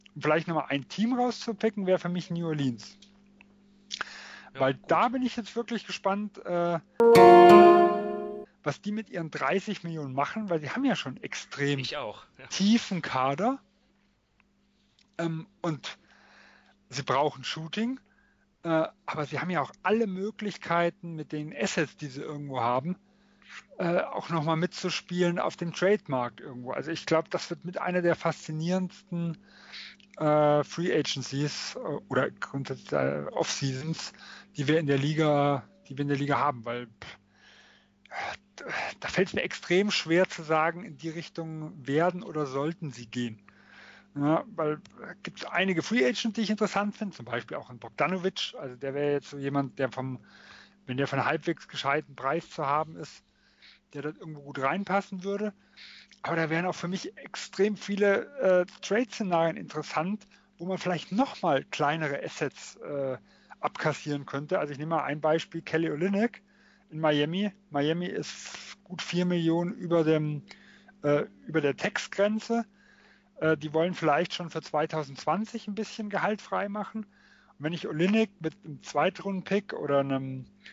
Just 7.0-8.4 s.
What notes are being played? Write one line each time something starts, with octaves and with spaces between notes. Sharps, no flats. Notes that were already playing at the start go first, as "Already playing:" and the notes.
Already playing: A#3
F#3 F4
G#3